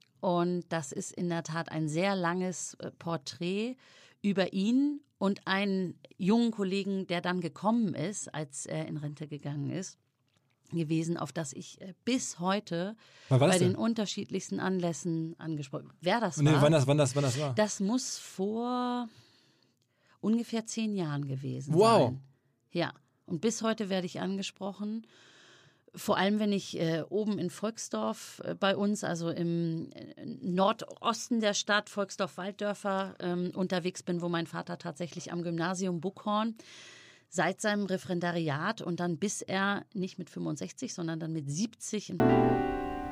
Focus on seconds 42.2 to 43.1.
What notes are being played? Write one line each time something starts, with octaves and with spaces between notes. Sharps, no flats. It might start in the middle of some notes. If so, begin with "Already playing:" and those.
Already playing: B2 A3 C4 D4 E4 F#4
G4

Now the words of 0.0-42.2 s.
Und das ist in der Tat ein sehr langes äh, Porträt über ihn und einen jungen Kollegen, der dann gekommen ist, als er in Rente gegangen ist, gewesen, auf das ich äh, bis heute bei den unterschiedlichsten Anlässen angesprochen. Wer das Nee, war? wann das, wann das, wann das war? Das muss vor ungefähr zehn Jahren gewesen Wow. sein. Ja. Und bis heute werde ich angesprochen. Vor allem, wenn ich äh, oben in Volksdorf äh, bei uns, also im äh, Nordosten der Stadt, Volksdorf-Walddörfer, ähm, unterwegs bin, wo mein Vater tatsächlich am Gymnasium Buckhorn seit seinem Referendariat und dann bis er nicht mit 65, sondern dann mit 70 in